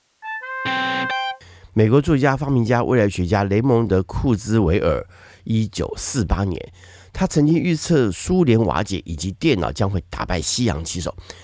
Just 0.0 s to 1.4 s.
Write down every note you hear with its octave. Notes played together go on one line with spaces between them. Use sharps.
A5
C5
B1 C4
G5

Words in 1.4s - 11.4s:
美国作家、发明家、未来学家雷蒙德·库兹韦尔，一九四八年。他曾经预测苏联瓦解以及电脑将会打败西洋棋手。